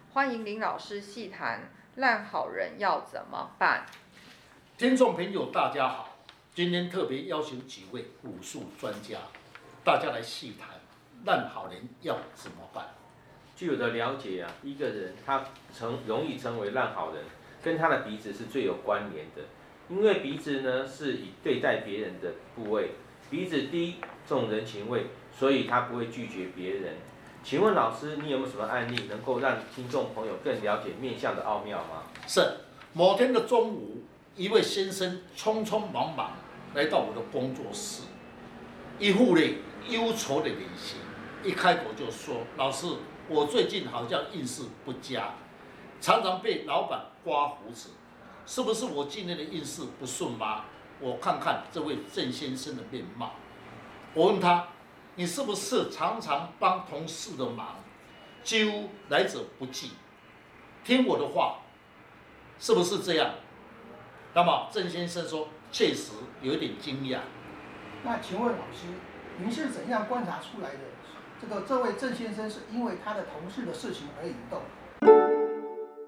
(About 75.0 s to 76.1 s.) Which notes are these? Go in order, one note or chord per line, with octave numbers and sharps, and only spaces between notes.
D4 F#4 A4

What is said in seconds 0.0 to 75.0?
欢迎林老师细谈烂好人要怎么办。听众朋友，大家好，今天特别邀请几位武术专家，大家来细谈烂好人要怎么办。据我的了解啊，一个人他成容易成为烂好人，跟他的鼻子是最有关联的，因为鼻子呢是以对待别人的部位，鼻子低重人情味，所以他不会拒绝别人。请问老师，你有没有什么案例能够让听众朋友更了解面相的奥妙吗？是，某天的中午，一位先生匆匆忙忙来到我的工作室，一副呢忧愁的脸型，一开口就说：“老师，我最近好像运势不佳，常常被老板刮胡子，是不是我今年的运势不顺吗？我看看这位郑先生的面貌。”我问他。你是不是常常帮同事的忙，几乎来者不拒？听我的话，是不是这样？那么郑先生说，确实有点惊讶。那请问老师，您是怎样观察出来的？这个这位郑先生是因为他的同事的事情而引动，